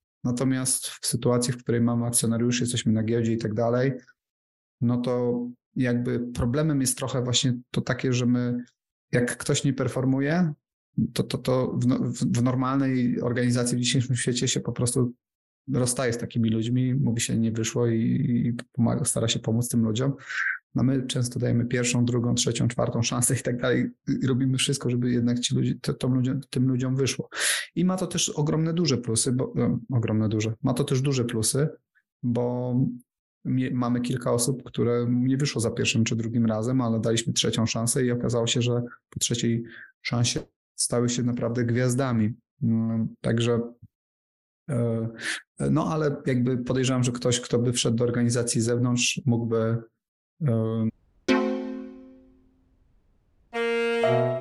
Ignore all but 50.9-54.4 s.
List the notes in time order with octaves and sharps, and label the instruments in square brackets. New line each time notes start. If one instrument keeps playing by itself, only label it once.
[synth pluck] A3 C4 F#4
[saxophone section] A#3
[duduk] B2 [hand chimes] E5